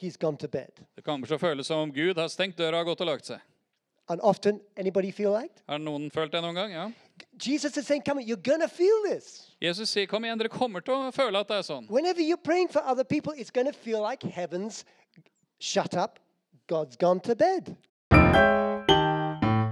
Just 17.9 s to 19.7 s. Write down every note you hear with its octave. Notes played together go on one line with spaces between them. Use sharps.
F1 D#2 F3 D#4 E6 D7
G#3 C#5 E5 G5 G6
D#3 G4 A5 F#7 G7
A2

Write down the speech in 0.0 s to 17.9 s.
Det kommer til å føles som om Gud har stengt døra og gått og lagt seg. And often, anybody feel like? Har noen følt det noen gang? Ja. Jesus is saying, come on, you're going feel this. Jesus sier, 'Kom igjen, dere kommer til å føle at det er sånn'. Whenever you're praying for other people, it's to feel like heaven's shut up, God's gone to bed.